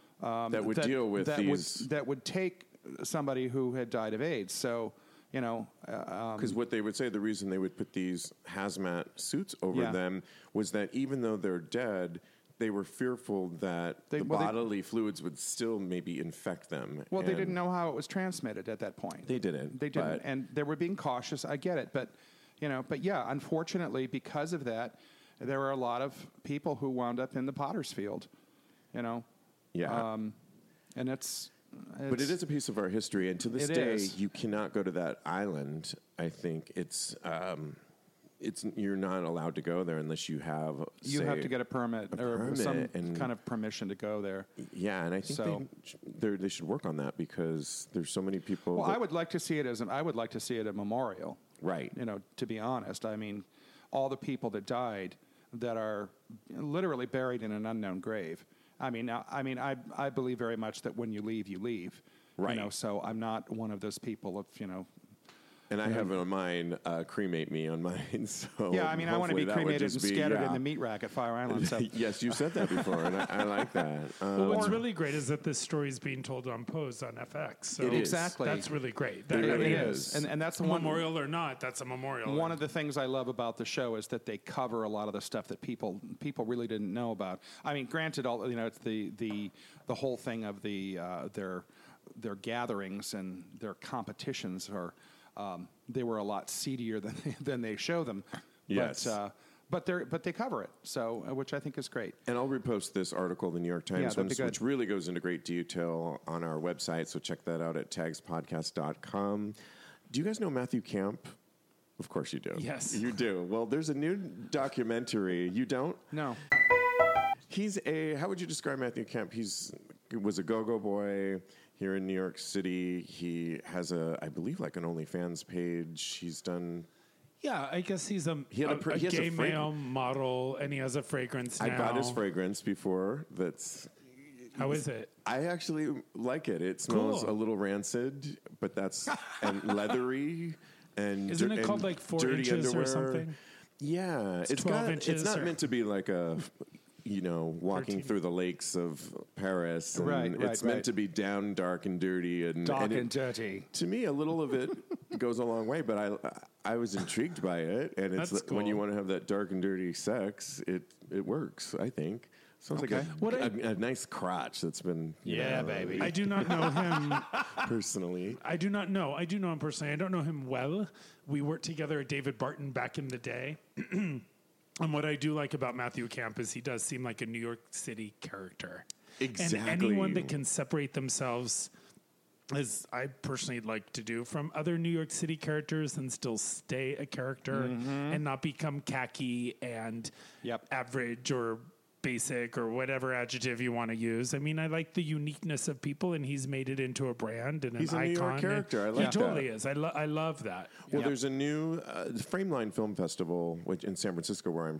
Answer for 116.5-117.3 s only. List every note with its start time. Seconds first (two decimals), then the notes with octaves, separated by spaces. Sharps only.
116.52 B6
116.70 B4
117.00 E5
117.15 G5